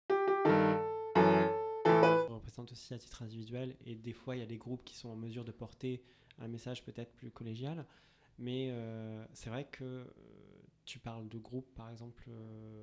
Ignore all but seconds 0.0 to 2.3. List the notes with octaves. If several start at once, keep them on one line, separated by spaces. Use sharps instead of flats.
G4
G4
G2 D#3 A4
F#2 E3 A4
A2 E3 A4
B4